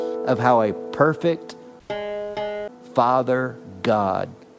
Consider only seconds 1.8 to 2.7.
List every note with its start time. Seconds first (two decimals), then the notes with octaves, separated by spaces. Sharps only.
1.90 G#3
2.37 G#3